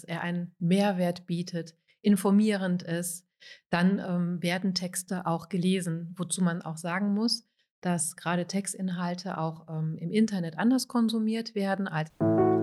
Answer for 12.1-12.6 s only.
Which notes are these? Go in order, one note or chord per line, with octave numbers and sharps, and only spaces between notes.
A2 E3
F#4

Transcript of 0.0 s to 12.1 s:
er einen Mehrwert bietet, informierend ist, dann ähm, werden Texte auch gelesen, wozu man auch sagen muss, dass gerade Textinhalte auch ähm, im Internet anders konsumiert werden als